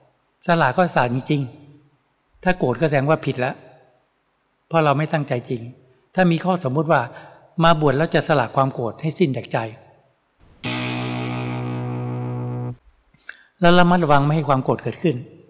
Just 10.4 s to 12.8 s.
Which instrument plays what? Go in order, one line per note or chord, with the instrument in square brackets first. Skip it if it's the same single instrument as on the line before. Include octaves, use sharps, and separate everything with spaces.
[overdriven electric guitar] B2 D#4